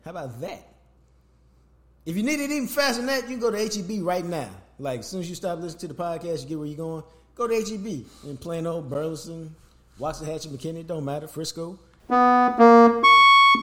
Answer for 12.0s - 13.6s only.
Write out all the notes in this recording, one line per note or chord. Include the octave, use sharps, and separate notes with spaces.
B3
A#3
C#6